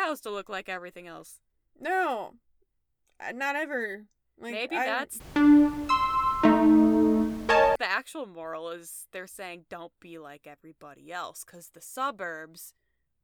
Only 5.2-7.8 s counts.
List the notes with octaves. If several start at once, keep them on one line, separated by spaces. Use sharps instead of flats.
D4
C6 E6
A3 D#4
A#4 C#5 D#5 G#5 A5